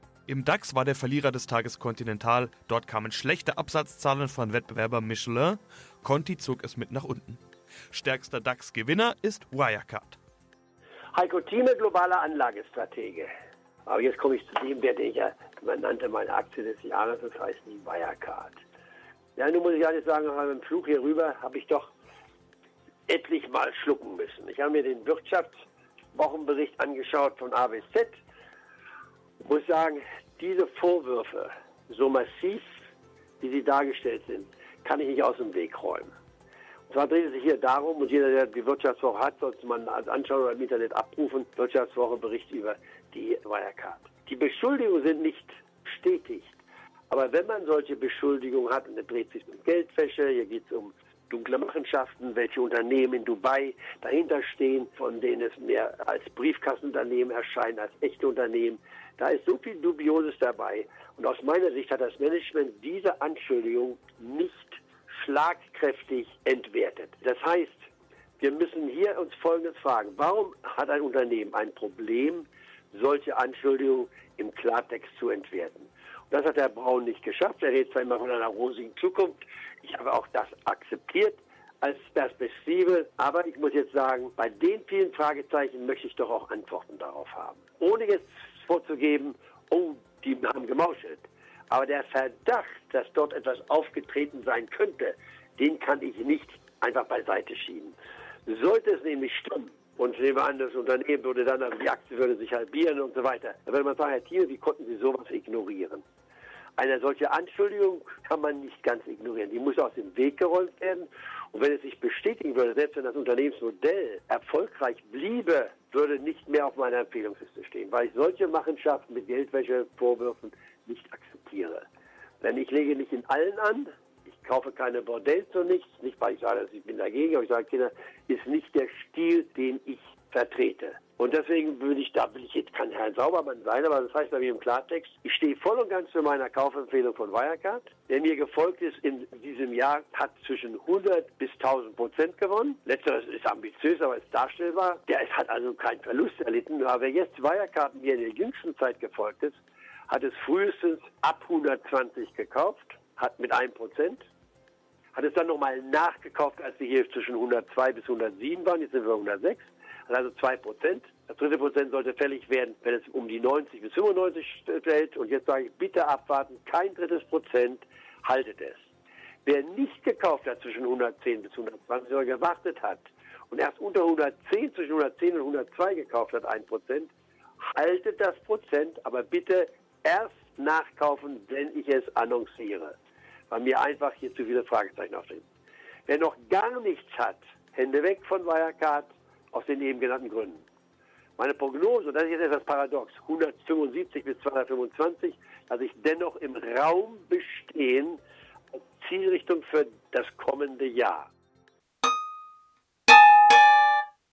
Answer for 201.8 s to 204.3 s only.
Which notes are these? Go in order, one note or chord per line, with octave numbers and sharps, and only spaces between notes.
D#6
G#5 A5 D#6
D5 G#5